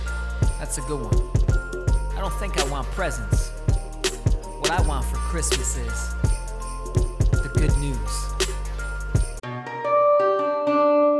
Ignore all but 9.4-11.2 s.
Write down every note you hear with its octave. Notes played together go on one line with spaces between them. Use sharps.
B2
A#4
D5
G4
D4
D4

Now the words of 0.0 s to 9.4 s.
That's a good one. I don't think I want presents. What I want for Christmas is the good news.